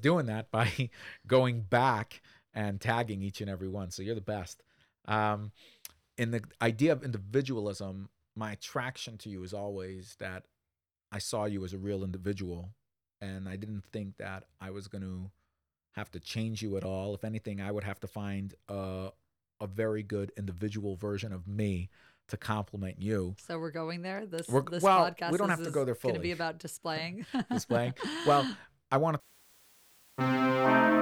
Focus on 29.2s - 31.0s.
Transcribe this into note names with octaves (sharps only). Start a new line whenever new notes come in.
C3 C4
A3 D#4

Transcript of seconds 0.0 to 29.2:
doing that by going back and tagging each and every one. So you're the best. Um, in the idea of individualism, my attraction to you is always that I saw you as a real individual. And I didn't think that I was going to have to change you at all. If anything, I would have to find a, a very good individual version of me to complement you. So we're going there. This we're, this well, podcast we don't is, have to go there fully. Going to be about displaying. displaying. Well, I want